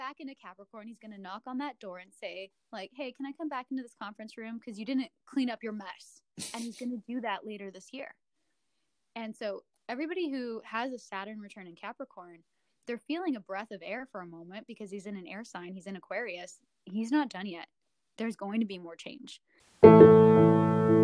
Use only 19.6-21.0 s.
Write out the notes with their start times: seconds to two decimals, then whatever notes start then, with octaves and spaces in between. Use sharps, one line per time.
19.83 A2 E3 A3
20.00 A3
20.36 A2 E3
20.88 A2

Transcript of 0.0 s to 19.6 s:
back into Capricorn. He's going to knock on that door and say, like, hey, can I come back into this conference room? Because you didn't clean up your mess. And he's going to do that later this year. And so everybody who has a Saturn return in Capricorn, they're feeling a breath of air for a moment because he's in an air sign, he's in Aquarius. He's not done yet. There's going to be more change